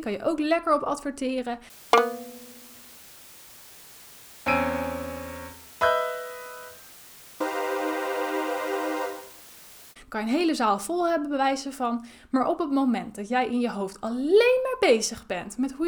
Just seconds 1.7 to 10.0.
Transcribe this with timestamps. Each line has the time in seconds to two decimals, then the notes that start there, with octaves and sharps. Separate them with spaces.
1.93 A#3 B3
4.46 E2 C4 C#4 E6 D7 D#7
5.81 B4 D#5 E5 E6 F#6 G6
7.40 D#4 G4 B4 C5 F5 A#5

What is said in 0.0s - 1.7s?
Kan je ook lekker op adverteren.